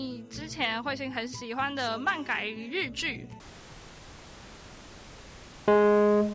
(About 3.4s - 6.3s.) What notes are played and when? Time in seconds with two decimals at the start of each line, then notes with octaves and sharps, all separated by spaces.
5.68 G#3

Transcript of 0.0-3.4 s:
之前慧心很喜欢的漫改日剧。